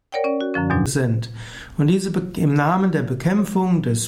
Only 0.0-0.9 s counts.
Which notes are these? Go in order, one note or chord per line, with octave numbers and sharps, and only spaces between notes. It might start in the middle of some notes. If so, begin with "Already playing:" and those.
A#4 C#5 D5 F#5 G5
C#4 D5
F#4
F#2 D3 F3 C#4
E2 G#2 B2 F#3 D4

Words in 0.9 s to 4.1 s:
sind. Und diese, im Namen der Bekämpfung des